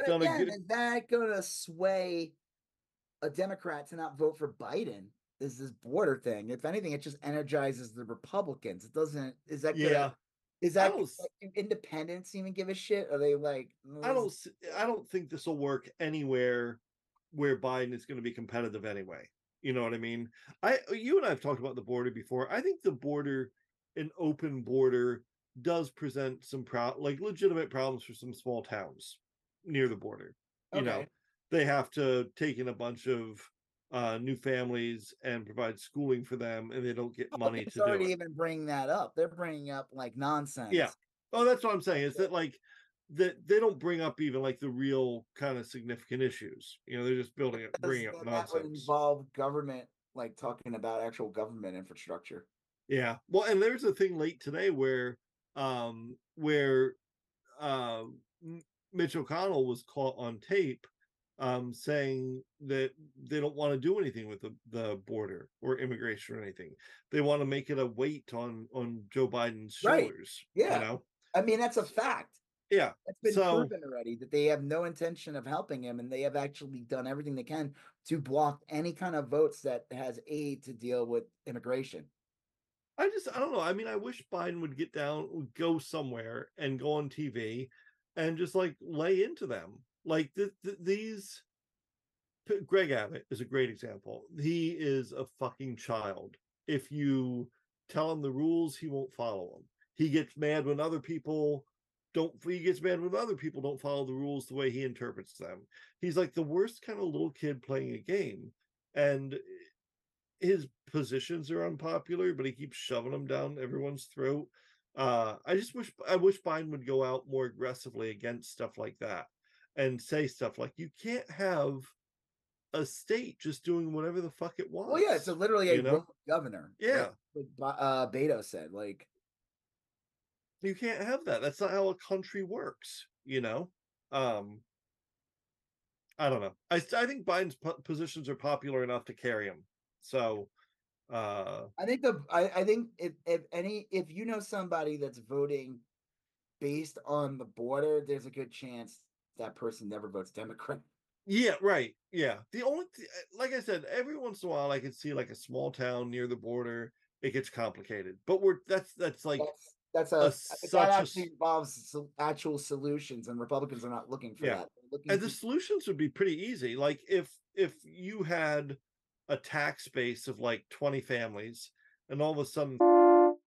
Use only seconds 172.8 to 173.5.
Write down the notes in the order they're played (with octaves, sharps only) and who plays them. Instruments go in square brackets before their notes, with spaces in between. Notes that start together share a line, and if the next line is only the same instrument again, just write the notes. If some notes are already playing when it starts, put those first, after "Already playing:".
Already playing: [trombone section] D4 F4